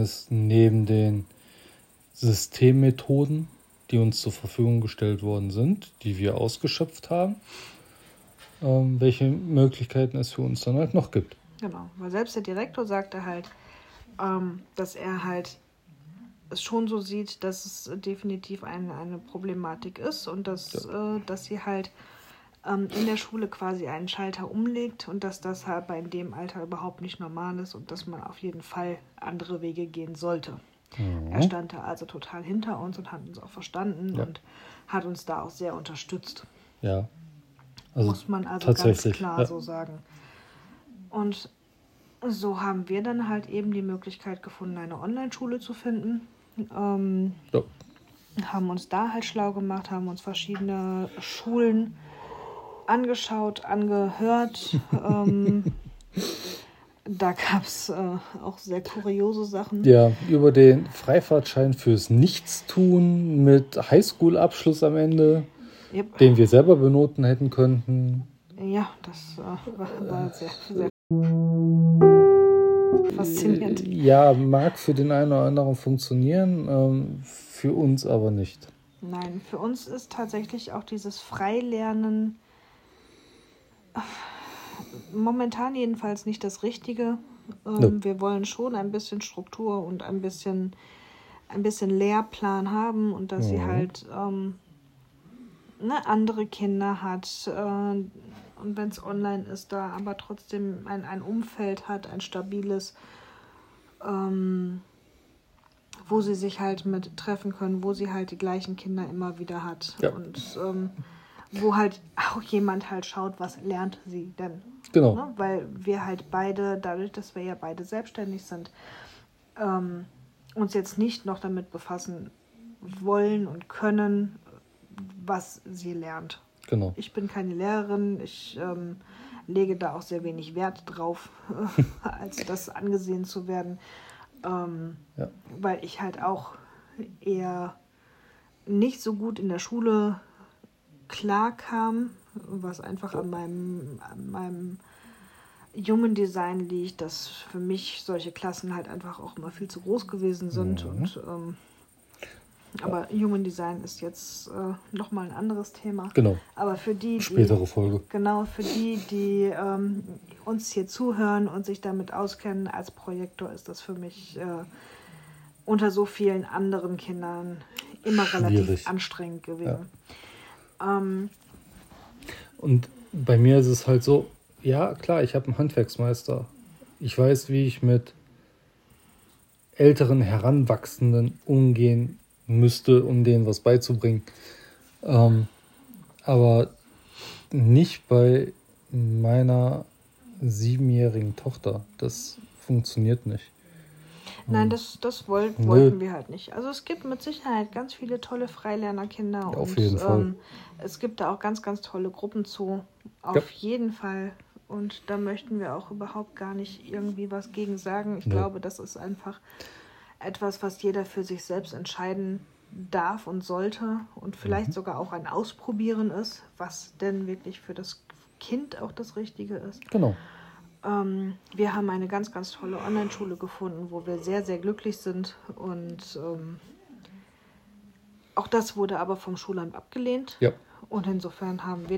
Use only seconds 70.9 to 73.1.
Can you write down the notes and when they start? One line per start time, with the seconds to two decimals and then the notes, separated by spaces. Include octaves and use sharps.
71.11 E3
72.01 G4
72.93 F#4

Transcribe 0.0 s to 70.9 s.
es neben den Systemmethoden, die uns zur Verfügung gestellt worden sind, die wir ausgeschöpft haben, ähm, welche Möglichkeiten es für uns dann halt noch gibt. Genau, weil selbst der Direktor sagte halt, ähm, dass er halt schon so sieht, dass es definitiv eine, eine Problematik ist und dass, ja. äh, dass sie halt ähm, in der Schule quasi einen Schalter umlegt und dass das halt bei dem Alter überhaupt nicht normal ist und dass man auf jeden Fall andere Wege gehen sollte. Mhm. Er stand da also total hinter uns und hat uns auch verstanden ja. und hat uns da auch sehr unterstützt. Ja. Also Muss man also ganz klar ja. so sagen. Und so haben wir dann halt eben die Möglichkeit gefunden, eine Online-Schule zu finden. Ähm, ja. Haben uns da halt schlau gemacht, haben uns verschiedene Schulen angeschaut, angehört. ähm, da gab es äh, auch sehr kuriose Sachen. Ja, über den Freifahrtschein fürs Nichtstun mit Highschool-Abschluss am Ende, yep. den wir selber benoten hätten könnten. Ja, das äh, war, sehr, sehr,